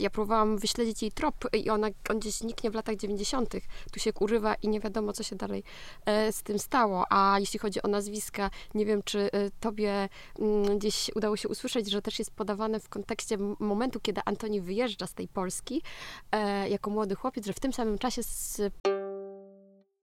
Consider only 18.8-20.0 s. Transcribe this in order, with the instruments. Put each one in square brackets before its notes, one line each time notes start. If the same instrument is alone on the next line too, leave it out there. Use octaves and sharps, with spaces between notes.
[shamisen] G3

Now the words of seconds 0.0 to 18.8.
Ja próbowałam wyśledzić jej trop i ona, on gdzieś zniknie w latach 90. Tu się urywa i nie wiadomo, co się dalej e, z tym stało. A jeśli chodzi o nazwiska, nie wiem, czy e, tobie m, mm, gdzieś udało się usłyszeć, że też jest podawane w kontekście momentu, kiedy Antoni wyjeżdża z tej Polski e, jako młody chłopiec, że w tym samym czasie z